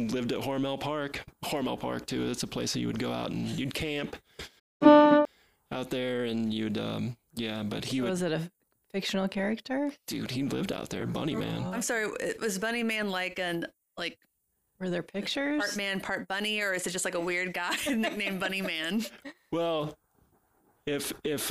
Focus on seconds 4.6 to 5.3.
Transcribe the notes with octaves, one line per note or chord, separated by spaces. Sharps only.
D4